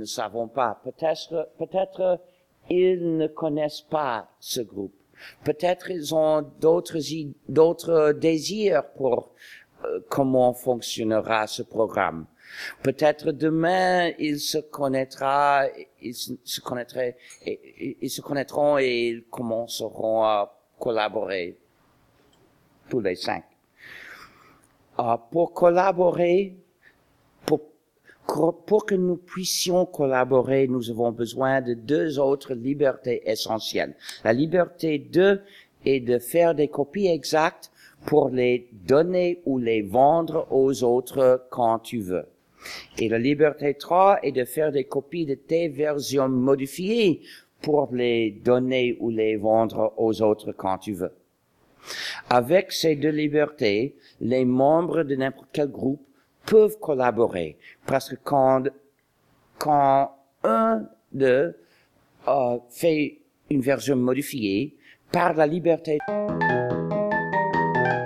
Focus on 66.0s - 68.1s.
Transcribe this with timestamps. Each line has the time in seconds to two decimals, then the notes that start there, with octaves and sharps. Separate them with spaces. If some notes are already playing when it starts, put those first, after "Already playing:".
Already playing: G5
66.08 G#3
66.29 E2
66.41 A5
66.49 B2 G#5
66.70 E2
66.91 G#3
67.11 E2 A5
67.33 G3 A#5
67.53 E2 A#5
67.75 B2 A5
67.85 G5
67.91 G#5